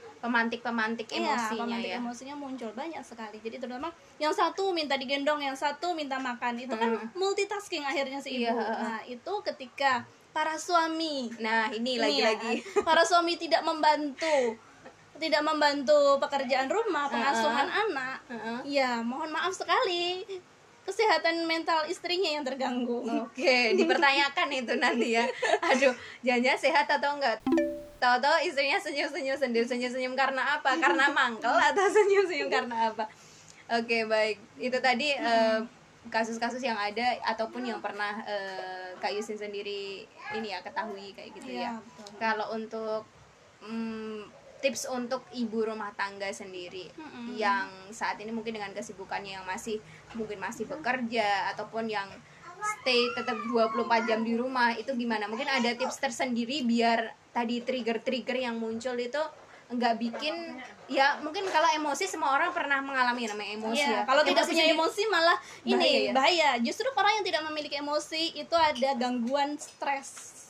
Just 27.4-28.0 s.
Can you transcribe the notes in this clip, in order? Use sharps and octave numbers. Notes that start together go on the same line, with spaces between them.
C4
E4
D5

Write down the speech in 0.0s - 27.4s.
pemantik-pemantik Iya, emosinya pemantik ya emosinya muncul banyak sekali. Jadi terutama yang satu minta digendong, yang satu minta makan. Itu kan multitasking akhirnya si ibu. Iya. Nah, itu ketika para suami nah ini lagi-lagi ya, para suami tidak membantu tidak membantu pekerjaan rumah pengasuhan anak Heeh. ya mohon maaf sekali kesehatan mental istrinya yang terganggu Oke, dipertanyakan itu nanti ya. Aduh, jangan sehat atau enggak?